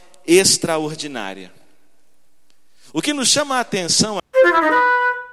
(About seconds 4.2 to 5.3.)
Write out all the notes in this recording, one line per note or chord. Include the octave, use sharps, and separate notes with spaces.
C5
F4
E4
D#4
B4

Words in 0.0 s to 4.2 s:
extraordinária. O que nos chama a atenção